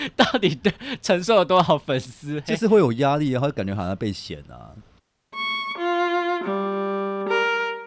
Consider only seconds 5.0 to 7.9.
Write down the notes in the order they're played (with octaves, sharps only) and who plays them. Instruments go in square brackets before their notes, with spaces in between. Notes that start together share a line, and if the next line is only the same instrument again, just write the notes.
[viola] C#6
F4
G3
A#4